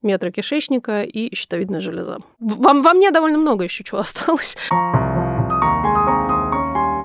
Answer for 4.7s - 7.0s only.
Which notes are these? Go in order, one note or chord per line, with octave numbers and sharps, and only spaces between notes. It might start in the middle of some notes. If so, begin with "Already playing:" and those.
F3 A#5 C#6
C2
F3
C2
D#6
D#2 A#5 C#6
G#3 G#5 C6
D#6
C4 A#5 C#6
D#2 C6 D#6
C#4 A#5 C#6
G3 G#5 C6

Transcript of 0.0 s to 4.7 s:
метра кишечника и щитовидная железа. Вам, во мне довольно много еще чего осталось,